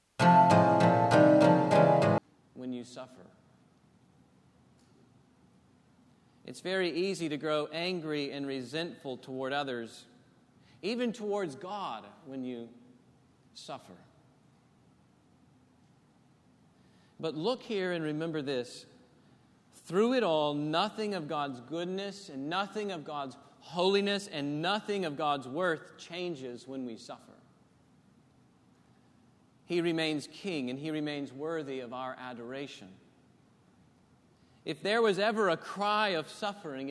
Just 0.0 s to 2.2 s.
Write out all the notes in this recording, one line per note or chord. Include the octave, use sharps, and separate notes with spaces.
C3 F3 A3
A2 F3 G#3
A#2 F3 A3
C3 D#3 G3
C#3 F3 A#3
C#3 E3 G3 G#3
A2 E3 G#3